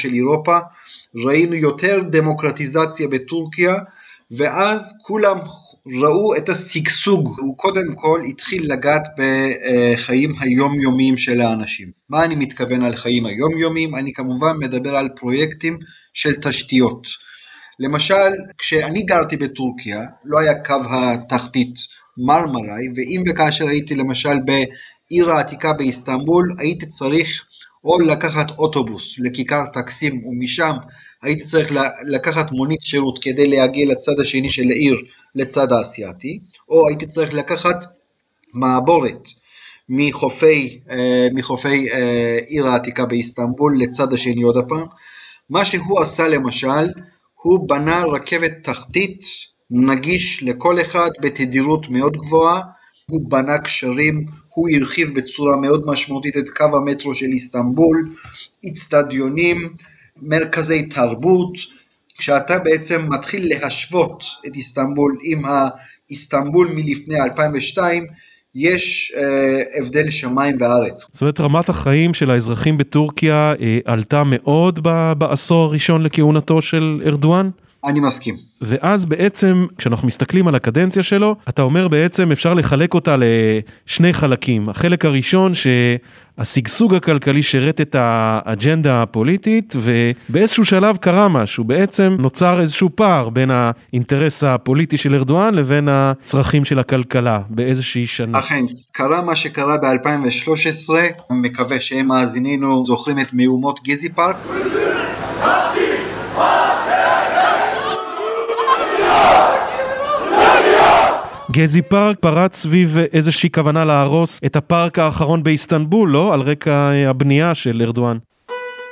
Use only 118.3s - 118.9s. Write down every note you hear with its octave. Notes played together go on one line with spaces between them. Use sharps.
B4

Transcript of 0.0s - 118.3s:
של אירופה ראינו יותר דמוקרטיזציה בטורקיה ואז כולם ראו את השגשוג, הוא קודם כל התחיל לגעת בחיים היומיומיים של האנשים. מה אני מתכוון על חיים היומיומיים? אני כמובן מדבר על פרויקטים של תשתיות. למשל, כשאני גרתי בטורקיה, לא היה קו התחתית מרמראי, ואם וכאשר הייתי למשל בעיר העתיקה באיסטנבול, הייתי צריך או לקחת אוטובוס לכיכר טקסים, ומשם הייתי צריך לקחת מונית שירות כדי להגיע לצד השני של העיר, לצד האסייתי, או הייתי צריך לקחת מעבורת מחופי, אה, מחופי אה, עיר העתיקה באיסטנבול לצד השני עוד הפעם. מה שהוא עשה למשל, הוא בנה רכבת תחתית נגיש לכל אחד בתדירות מאוד גבוהה, הוא בנה קשרים, הוא הרחיב בצורה מאוד משמעותית את קו המטרו של איסטנבול, אצטדיונים, מרכזי תרבות, כשאתה בעצם מתחיל להשוות את איסטנבול עם האיסטנבול מלפני 2002, יש אה, הבדל שמיים וארץ. זאת אומרת רמת החיים של האזרחים בטורקיה אה, עלתה מאוד בעשור הראשון לכהונתו של ארדואן? אני מסכים. ואז בעצם כשאנחנו מסתכלים על הקדנציה שלו אתה אומר בעצם אפשר לחלק אותה לשני חלקים החלק הראשון שהשגשוג הכלכלי שירת את האג'נדה הפוליטית ובאיזשהו שלב קרה משהו בעצם נוצר איזשהו פער בין האינטרס הפוליטי של ארדואן לבין הצרכים של הכלכלה באיזושהי שנה. אכן קרה מה שקרה ב-2013 מקווה שהם מאזינינו זוכרים את מהומות גזי פארק. גזי פארק פרץ סביב איזושהי כוונה להרוס את הפארק האחרון באיסטנבול, לא? על רקע הבנייה של ארדואן.